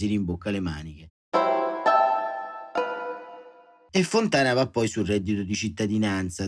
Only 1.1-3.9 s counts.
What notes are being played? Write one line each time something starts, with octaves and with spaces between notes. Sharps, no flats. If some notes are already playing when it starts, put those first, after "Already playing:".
F#3 E4 G4 C5
E5 G5 A5
B4 F5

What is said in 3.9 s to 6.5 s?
E Fontana va poi sul reddito di cittadinanza.